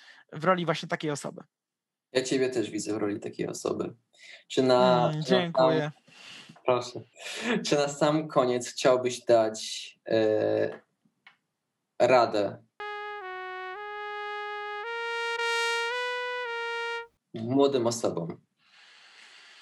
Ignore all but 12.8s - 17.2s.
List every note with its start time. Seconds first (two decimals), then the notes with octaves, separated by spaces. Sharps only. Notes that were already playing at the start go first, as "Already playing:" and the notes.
Already playing: G#4
13.22 F#4
13.76 G#4
14.84 A#4
15.38 A#4
15.91 B4
16.45 A#4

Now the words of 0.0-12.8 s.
w roli właśnie takiej osoby. Ja ciebie też widzę w roli takiej osoby. Czy na. Mm, dziękuję. Na sam, proszę. Czy na sam koniec chciałbyś dać e, radę